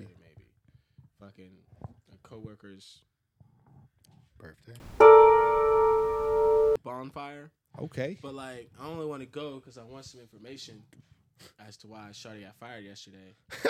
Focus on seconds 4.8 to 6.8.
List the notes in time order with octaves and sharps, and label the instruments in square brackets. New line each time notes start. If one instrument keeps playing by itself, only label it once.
[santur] A4 A#4 D5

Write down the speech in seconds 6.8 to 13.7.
bonfire. Okay. But like, I only want to go because I want some information as to why Shorty got fired yesterday.